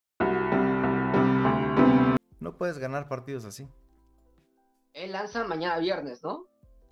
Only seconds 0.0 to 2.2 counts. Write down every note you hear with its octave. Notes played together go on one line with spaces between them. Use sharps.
C2 F#4
C3 G3
C2
C3 G3
D2
C3 G3 B3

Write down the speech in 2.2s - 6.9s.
No puedes ganar partidos así. Él lanza mañana viernes, ¿no?